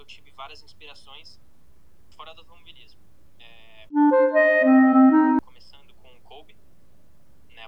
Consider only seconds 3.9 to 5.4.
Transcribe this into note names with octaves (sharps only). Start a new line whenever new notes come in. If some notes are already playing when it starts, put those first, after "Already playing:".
D4
C5
D#5
C4
C4
D#4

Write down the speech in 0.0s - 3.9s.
eu tive várias inspirações fora do automobilismo. É,